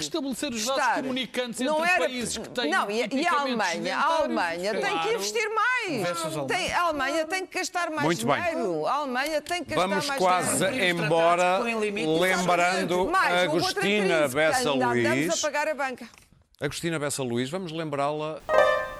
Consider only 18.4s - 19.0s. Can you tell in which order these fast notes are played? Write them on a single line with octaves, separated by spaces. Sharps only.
D#5 C5 D5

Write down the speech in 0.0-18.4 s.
restabelecer os estar- comunicantes não entre era- países que têm Não, e, e a Alemanha, a Alemanha tem que claro. investir mais. Tem, a Alemanha tem que gastar mais Muito bem. dinheiro. A Alemanha tem que gastar Vamos mais quase dinheiro. embora, lembrando Mais, Agostina Bessa ainda Andamos a Luís. pagar a banca. Agostina Bessa Luís, vamos lembrá-la